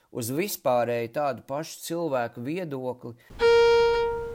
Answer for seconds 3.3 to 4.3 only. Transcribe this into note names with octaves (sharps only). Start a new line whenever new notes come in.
A#4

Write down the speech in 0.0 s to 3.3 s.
uz vispārēju tādu pašu cilvēku viedokli,